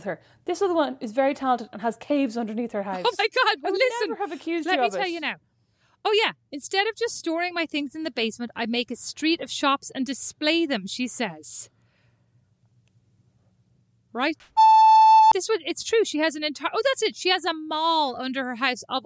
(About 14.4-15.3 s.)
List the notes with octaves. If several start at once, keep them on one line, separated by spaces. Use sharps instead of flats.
A5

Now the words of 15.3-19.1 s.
this one it's true. She has an entire oh, that's it. She has a mall under her house of